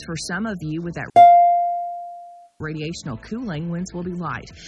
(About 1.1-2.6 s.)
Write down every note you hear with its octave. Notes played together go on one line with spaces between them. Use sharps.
F5